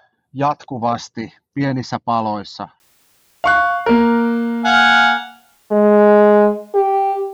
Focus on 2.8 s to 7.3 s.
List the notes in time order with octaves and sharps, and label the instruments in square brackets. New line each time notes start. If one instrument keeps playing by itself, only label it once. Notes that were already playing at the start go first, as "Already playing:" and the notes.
[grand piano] F5 C#6 F#6
A#3 A#4
[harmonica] F5 F#5 G#5
[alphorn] G#3
G4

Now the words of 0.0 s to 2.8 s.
jatkuvasti pienissä paloissa.